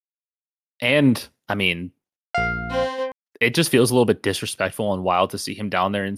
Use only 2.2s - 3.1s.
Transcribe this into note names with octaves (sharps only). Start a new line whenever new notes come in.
A#1 F5
C4 C5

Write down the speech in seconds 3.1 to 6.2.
it just feels a little bit disrespectful and wild to see him down there and